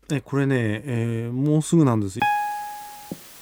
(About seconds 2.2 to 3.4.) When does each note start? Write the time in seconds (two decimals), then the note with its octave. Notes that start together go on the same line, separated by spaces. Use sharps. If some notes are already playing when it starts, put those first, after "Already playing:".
2.22 G#5